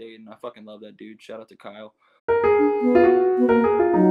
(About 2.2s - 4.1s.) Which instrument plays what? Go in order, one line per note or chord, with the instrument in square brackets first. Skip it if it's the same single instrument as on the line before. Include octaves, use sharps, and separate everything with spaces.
[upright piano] A#4
G#4
[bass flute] D4
B3
[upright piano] F4
F#4
[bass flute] B3
[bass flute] A#3 [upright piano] A#4
[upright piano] G#4
F4
[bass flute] F#3 [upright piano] D#4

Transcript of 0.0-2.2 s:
Dayton. I fucking love that dude. Shout out to Kyle.